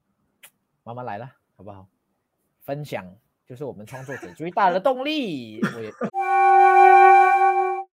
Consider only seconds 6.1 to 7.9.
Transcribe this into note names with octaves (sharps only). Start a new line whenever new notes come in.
F#4 G5